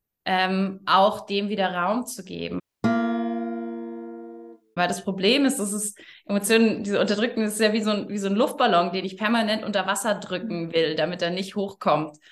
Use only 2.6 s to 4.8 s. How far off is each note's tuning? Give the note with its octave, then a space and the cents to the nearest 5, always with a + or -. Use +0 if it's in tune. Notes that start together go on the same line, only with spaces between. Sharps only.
A#3 +0 F4 -45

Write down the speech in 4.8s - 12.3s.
Weil das Problem ist, dass es Emotionen, diese Unterdrückung, das ist ja wie so, ein, wie so ein Luftballon, den ich permanent unter Wasser drücken will, damit er nicht hochkommt.